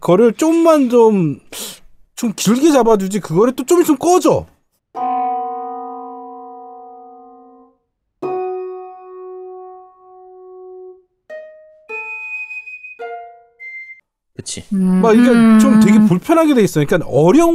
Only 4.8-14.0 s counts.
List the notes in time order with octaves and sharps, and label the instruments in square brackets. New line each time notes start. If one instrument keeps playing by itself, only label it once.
[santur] B3 C4 A#4
F#4 D#6
[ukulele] D#5
[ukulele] A4 [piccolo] D#7
[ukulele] A#4 B4 F5
[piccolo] C7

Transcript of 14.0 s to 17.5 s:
그치. 막 이게 좀 되게 불편하게 돼 있어. 그러니까 어려운